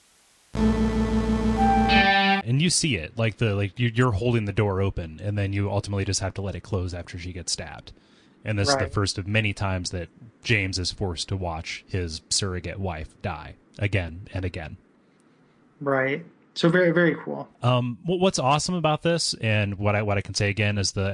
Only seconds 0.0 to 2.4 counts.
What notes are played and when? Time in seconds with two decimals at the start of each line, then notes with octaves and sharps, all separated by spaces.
0.54 A#1 A3
1.57 G5
1.89 G3